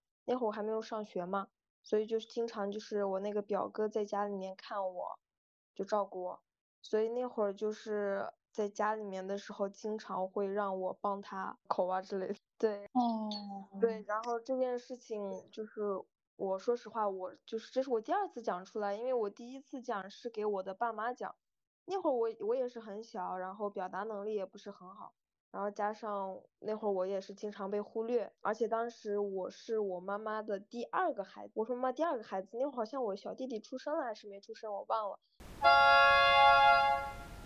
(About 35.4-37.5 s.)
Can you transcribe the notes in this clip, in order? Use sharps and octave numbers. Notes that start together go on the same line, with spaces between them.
C#5 F5 G#5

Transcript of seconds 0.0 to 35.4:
那会儿我还没有上学嘛，所以就是经常就是我那个表哥在家里面看我，就照顾我。所以那会儿就是在家里面的时候，经常会让我帮他 口啊之类的。对哦，对，然后这件事情就是我说实话，我就是这是我第二次讲出来，因为我第一次讲是给我的爸妈讲，那会儿我我也是很小，然后表达能力也不是很好，然后加上那会儿我也是经常被忽略，而且当时我是我妈妈的第二个孩子，我是妈妈第二个孩子，那会儿好像我小弟弟出生了还是没出生，我忘了，